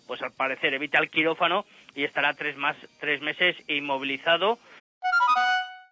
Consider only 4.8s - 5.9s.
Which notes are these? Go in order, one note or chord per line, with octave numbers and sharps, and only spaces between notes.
F#5
F6
B5
D#6
F#5